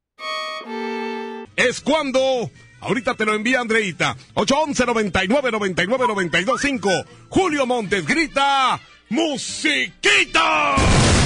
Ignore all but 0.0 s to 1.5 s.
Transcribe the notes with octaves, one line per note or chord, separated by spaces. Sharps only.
D#5 C#6 D6
A#3 G4 A4